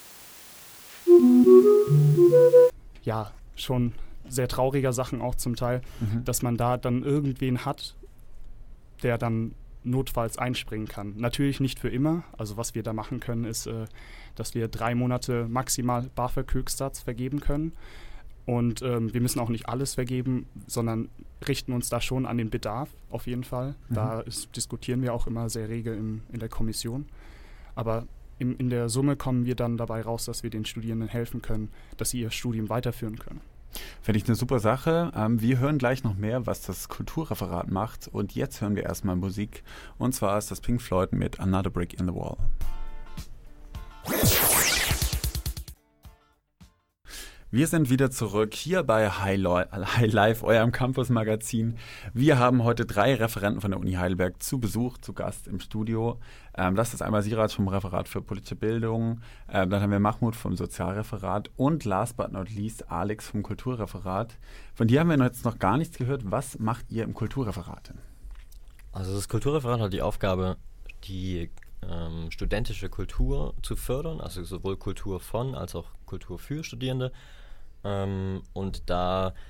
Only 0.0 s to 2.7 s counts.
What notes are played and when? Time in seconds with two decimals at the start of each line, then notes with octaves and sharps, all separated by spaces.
1.07 F4
1.21 B3
1.45 F#4
1.63 G#4
1.88 D3
2.16 F4
2.31 B4
2.52 B4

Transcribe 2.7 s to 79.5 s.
ja, schon sehr trauriger Sachen auch zum Teil, mhm. dass man da dann irgendwen hat, der dann notfalls einspringen kann. Natürlich nicht für immer. Also was wir da machen können, ist, äh, dass wir drei Monate maximal BAföG-Höchstsatz vergeben können. Und ähm, wir müssen auch nicht alles vergeben, sondern richten uns da schon an den Bedarf auf jeden Fall. Mhm. Da ist, diskutieren wir auch immer sehr rege im, in der Kommission. Aber im, in der Summe kommen wir dann dabei raus, dass wir den Studierenden helfen können, dass sie ihr Studium weiterführen können. Finde ich eine super Sache. Ähm, wir hören gleich noch mehr, was das Kulturreferat macht. Und jetzt hören wir erstmal Musik. Und zwar ist das Pink Floyd mit Another Brick in the Wall. Wir sind wieder zurück hier bei High, Life, eurem Campus-Magazin. Wir haben heute drei Referenten von der Uni Heidelberg zu Besuch, zu Gast im Studio. Ähm, das ist einmal Sirat vom Referat für politische Bildung, ähm, dann haben wir Mahmoud vom Sozialreferat und last but not least Alex vom Kulturreferat. Von dir haben wir jetzt noch gar nichts gehört. Was macht ihr im Kulturreferat? Also das Kulturreferat hat die Aufgabe, die ähm, studentische Kultur zu fördern, also sowohl Kultur von als auch Kultur für Studierende ähm, und da